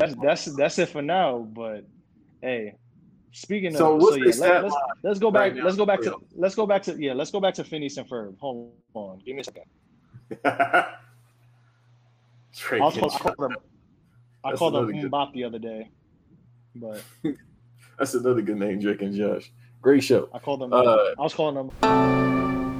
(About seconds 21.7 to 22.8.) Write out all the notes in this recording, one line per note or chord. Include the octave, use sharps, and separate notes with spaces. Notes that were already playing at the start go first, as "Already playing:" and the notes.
C3 F#3 A3 C4 D5